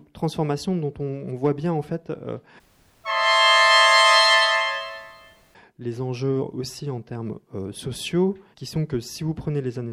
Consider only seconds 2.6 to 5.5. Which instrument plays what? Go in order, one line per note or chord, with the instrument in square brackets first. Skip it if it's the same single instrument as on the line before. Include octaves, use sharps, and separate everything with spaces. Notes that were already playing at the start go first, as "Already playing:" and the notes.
[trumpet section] C#5 D#5 E5 A5 C6